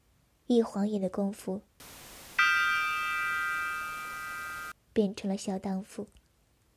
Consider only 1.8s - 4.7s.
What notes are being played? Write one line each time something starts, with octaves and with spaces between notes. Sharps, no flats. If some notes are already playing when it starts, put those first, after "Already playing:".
D#6 F6 G6 B6 D7 E7